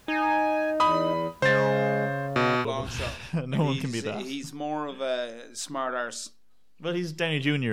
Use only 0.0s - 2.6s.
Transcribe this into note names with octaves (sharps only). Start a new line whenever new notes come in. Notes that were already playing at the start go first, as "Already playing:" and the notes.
D#4 G#5
E2 B5 D#6
C#3 G#3 C5 A6
B2 D#5